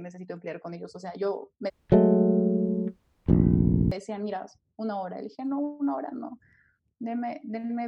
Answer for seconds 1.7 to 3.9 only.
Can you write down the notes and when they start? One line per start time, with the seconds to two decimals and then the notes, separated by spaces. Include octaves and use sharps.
1.92 F#3 G#3 A3
3.28 F1 A#1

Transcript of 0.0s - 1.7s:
necesito emplear con ellos. O sea, yo me